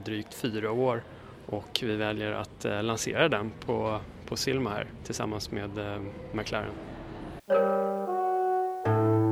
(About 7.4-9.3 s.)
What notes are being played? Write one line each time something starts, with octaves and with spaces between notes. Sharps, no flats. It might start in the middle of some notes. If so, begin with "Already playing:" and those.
G3 A#4 C5 C#5
F#4
A2 D4 A4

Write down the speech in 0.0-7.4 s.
drygt fyra år och vi väljer att eh, lansera den på, på Silma här tillsammans med eh, McLaren.